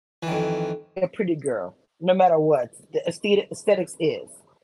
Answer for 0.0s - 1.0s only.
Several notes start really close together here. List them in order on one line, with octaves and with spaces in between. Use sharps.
E3 D#3 F2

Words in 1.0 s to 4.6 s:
a pretty girl, no matter what the aesthetic, aesthetics is.